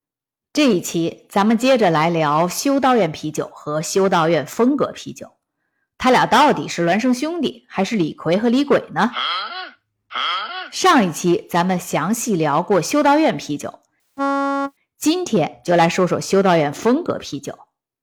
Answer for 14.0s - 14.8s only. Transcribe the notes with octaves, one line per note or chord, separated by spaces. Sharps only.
C#4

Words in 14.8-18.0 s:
今天就来说说修道院风格啤酒。